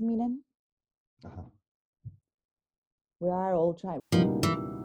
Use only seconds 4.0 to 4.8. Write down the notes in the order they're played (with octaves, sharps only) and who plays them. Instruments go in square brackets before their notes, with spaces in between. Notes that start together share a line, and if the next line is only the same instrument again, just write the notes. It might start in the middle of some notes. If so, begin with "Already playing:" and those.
[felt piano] C#2 B2 G3 A#3 D#4 [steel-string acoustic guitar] F3
[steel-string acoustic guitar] E3